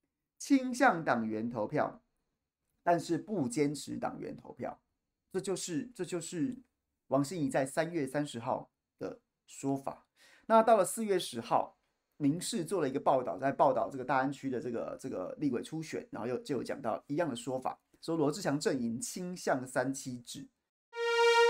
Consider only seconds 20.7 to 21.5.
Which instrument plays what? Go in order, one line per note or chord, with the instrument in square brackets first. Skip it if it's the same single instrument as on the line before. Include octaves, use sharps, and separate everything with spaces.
[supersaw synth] A#4